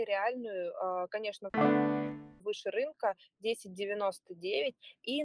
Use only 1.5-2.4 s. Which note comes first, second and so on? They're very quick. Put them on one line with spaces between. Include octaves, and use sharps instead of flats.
A3 D3 D4 B3